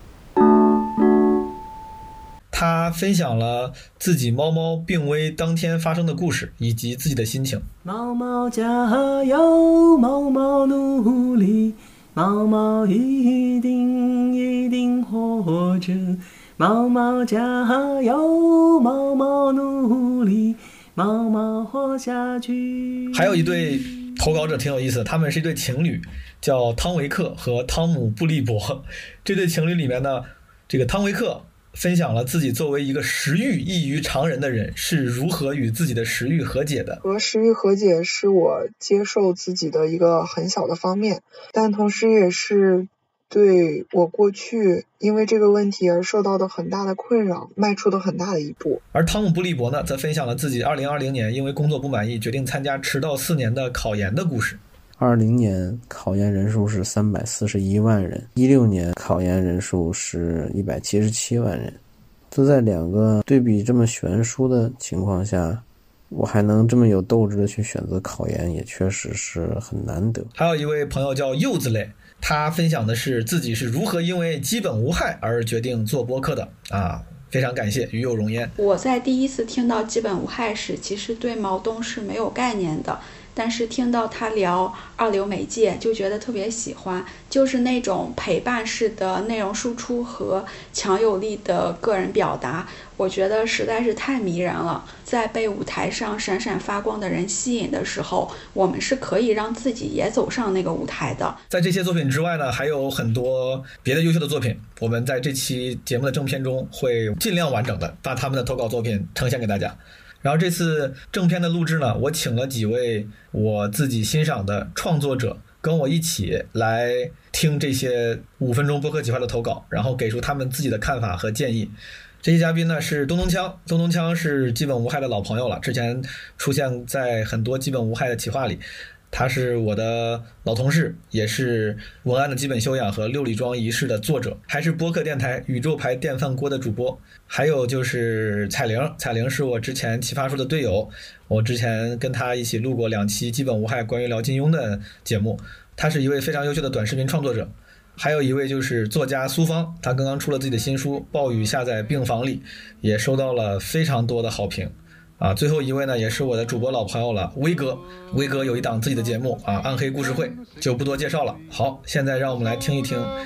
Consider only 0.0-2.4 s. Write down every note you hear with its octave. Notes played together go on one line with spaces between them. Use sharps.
A3 D4 F#4 A5
A3 D4 F#4